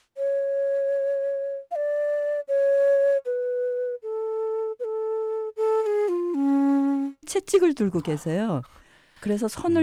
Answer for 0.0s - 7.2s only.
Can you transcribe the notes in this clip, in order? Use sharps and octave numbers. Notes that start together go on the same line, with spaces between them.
C#5
F5
D5
C#5
B4
A4
B4
A4
A4
A4
G#4
F4
C#4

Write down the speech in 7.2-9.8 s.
채찍을 들고 계세요. 그래서 선을